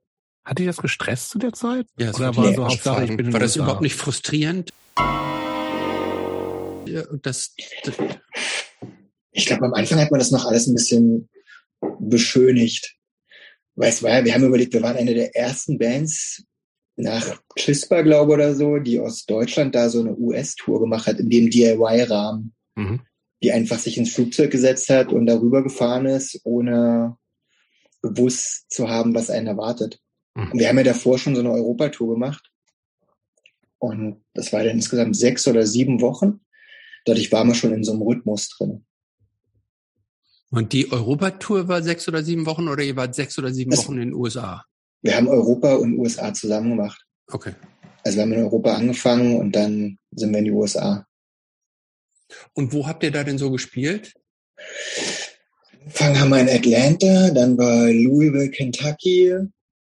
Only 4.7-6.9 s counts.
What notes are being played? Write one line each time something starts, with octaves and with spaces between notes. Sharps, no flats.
G1 A3 C4 D#4 F5 B5 C#6 E6
F#1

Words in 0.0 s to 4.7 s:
Hat dich das gestresst zu der Zeit? Ja, das Oder war so Hauptsache, ich bin War das überhaupt nicht frustrierend?